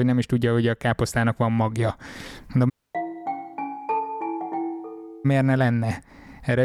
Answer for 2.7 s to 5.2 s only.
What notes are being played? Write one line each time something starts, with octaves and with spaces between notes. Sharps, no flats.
E4 F5
C#4 G5
C#4 G#5
A4 A5
E4 G#5
F#5
E4 G5
A4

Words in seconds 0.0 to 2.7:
hogy nem is tudja, hogy a káposztának van magja. Mondom,